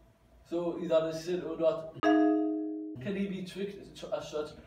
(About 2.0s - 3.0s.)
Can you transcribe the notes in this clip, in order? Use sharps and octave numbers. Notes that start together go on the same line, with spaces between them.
D#4 G#4 E5 F5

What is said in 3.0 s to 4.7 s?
Can he be tricked as such?